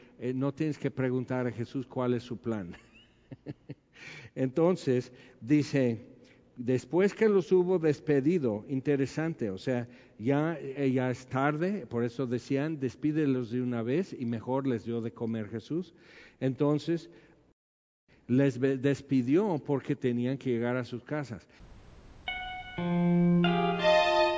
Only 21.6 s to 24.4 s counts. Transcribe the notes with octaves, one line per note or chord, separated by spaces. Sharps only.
F#5
F3
G4 G#4 F5
F4 D#5 A5